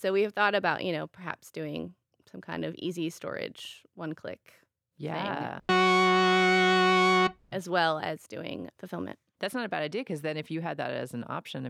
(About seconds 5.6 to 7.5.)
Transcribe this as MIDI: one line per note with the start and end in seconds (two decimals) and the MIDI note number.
5.69 7.26 54
5.69 7.26 66
5.69 7.26 85